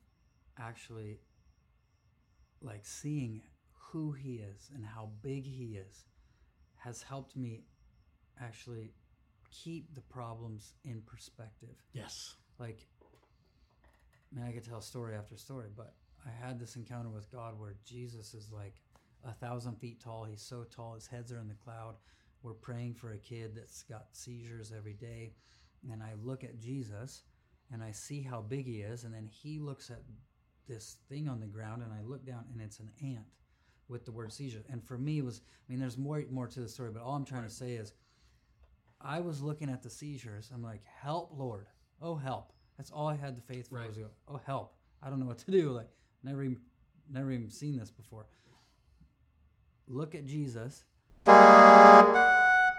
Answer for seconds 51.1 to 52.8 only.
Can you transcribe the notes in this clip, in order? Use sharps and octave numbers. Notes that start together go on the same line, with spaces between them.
G3 G#3 A#3 G#4
F#5